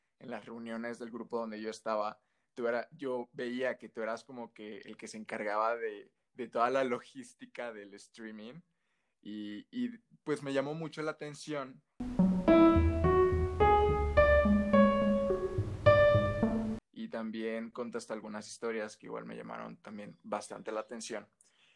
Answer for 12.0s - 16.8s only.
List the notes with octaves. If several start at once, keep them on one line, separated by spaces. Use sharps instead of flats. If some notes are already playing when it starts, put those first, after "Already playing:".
Already playing: B3
F#3
A3 E4
E2
E3 F#4
E2
D2 G#4
D2
D2 D5
G#3
G#3 C#5
G#3
F#4
G#2
G#2 D5
G#2
A3